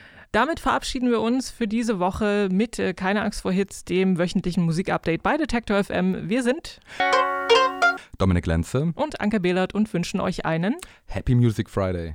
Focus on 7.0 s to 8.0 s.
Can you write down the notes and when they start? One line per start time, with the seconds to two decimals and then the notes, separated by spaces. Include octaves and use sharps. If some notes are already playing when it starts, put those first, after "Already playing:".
Already playing: C#4 F#4
7.13 C5
7.50 A#4
7.55 C5
7.82 F5